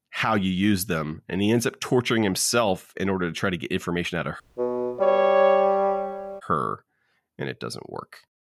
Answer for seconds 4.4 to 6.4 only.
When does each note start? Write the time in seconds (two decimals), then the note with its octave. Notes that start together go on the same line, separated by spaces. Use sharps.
4.58 B2
5.00 G3 C#5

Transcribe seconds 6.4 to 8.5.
her. And it doesn't work.